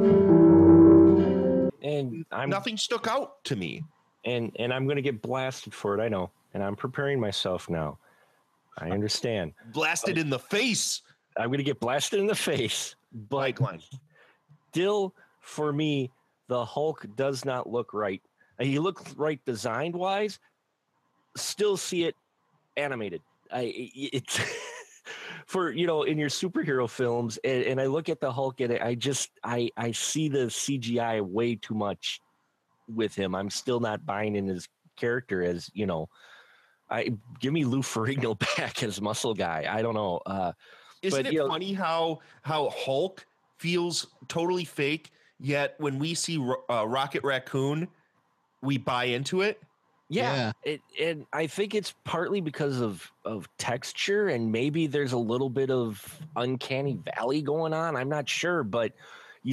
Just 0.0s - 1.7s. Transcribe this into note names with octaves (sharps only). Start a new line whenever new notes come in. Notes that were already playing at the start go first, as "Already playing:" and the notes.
Already playing: G3 A3
G3
E3
F#2
E3
G3
F#3
C4
C4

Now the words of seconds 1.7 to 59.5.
and I'm, nothing stuck out to me and and I'm going to get blasted for it. I know, and I'm preparing myself now. I understand. Blasted but in the face. I'm going to get blasted in the face. But still, for me, the Hulk does not look right. He looks right designed wise. Still see it animated. I it's for you know in your superhero films, and, and I look at the Hulk and I just I I see the CGI way too much with him. I'm still not buying in his character as you know. I give me Lou Ferrigno back as muscle guy. I don't know. Uh, Isn't but, it know, funny how how Hulk feels totally fake, yet when we see uh, Rocket Raccoon, we buy into it. Yeah, yeah. It, and I think it's partly because of of texture, and maybe there's a little bit of uncanny valley going on. I'm not sure, but you